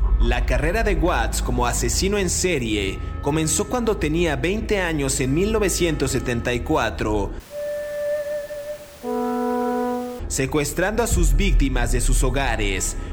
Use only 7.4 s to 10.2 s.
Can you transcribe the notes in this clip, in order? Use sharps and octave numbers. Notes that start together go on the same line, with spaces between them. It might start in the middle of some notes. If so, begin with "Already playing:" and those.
D5
B3 A4